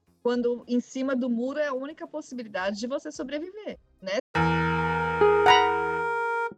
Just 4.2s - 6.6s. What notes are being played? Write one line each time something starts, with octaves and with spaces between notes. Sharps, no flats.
E2 A#4
G#4
F#5 A#5 B5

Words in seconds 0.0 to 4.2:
quando em cima do muro é a única possibilidade de você sobreviver, né?